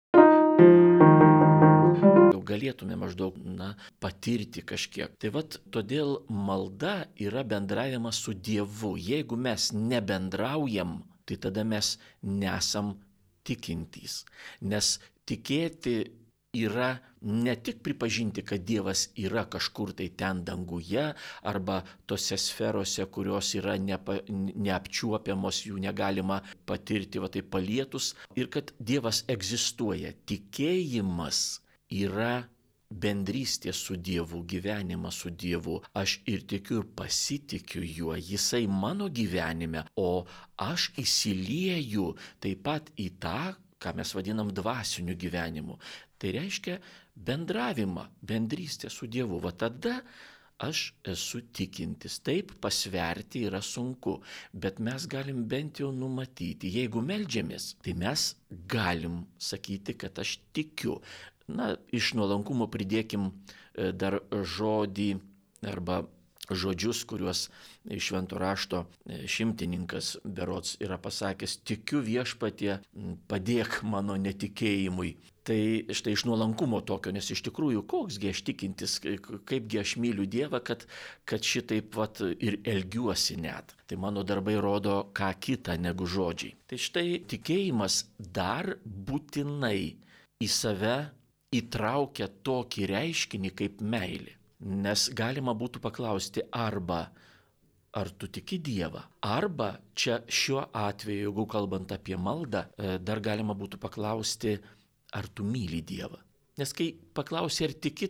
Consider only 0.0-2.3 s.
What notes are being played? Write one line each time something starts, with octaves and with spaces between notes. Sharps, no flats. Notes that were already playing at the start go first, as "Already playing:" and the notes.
F4
D#4
F3
D#3
D#3
D#3
D#3
F3
G3
F4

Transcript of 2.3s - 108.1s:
jau galėtume maždaug na, patirti kažkiek. Tai vad, todėl malda yra bendravimas su Dievu. Jeigu mes nebendraujam, tai tada mes nesam tikintys. Nes tikėti yra ne tik pripažinti, kad Dievas yra kažkur tai ten danguje arba tose sferose, kurios yra nepa, neapčiuopiamos, jų negalima patirti, va tai palietus, ir kad Dievas egzistuoja. Tikėjimas yra bendrystė su Dievu, gyvenimas su Dievu. Aš ir tikiu ir pasitikiu juo, jisai mano gyvenime, o aš įsilieju taip pat į tą, ką mes vadinam dvasiniu gyvenimu. Tai reiškia bendravimą, bendrystę su Dievu. Va tada aš esu tikintis. Taip, pasverti yra sunku, bet mes galim bent jau numatyti. Jeigu melžiamės, tai mes galim sakyti, kad aš tikiu. Na, iš nuolankumo pridėkim e, dar žodį arba žodžius, kuriuos švento rašto e, šimtininkas Berots yra pasakęs, tikiu viešpatie, padėk mano netikėjimui. Tai štai iš nuolankumo tokio, nes iš tikrųjų koksgi aš tikintis, kaipgi aš myliu Dievą, kad, kad šitaip vat ir elgiuosi net. Tai mano darbai rodo ką kitą negu žodžiai. Tai štai tikėjimas dar būtinai į save įtraukia tokį reiškinį kaip meilė. Nes galima būtų paklausti arba ar tu tiki Dievą. Arba čia šiuo atveju, jeigu kalbant apie maldą, e, dar galima būtų paklausti, ar tu myli Dievą. Nes kai paklausi, ar tiki,